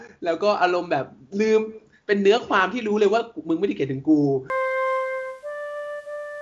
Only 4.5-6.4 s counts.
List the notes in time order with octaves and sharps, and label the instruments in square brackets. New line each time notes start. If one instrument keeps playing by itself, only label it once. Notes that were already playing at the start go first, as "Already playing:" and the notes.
Already playing: [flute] C5
D5
D5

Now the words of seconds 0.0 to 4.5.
แล้วก็อารมณ์แบบลืมเป็นเนื้อความที่รู้เลยว่ามึงไม่ได้เขียนถึงกู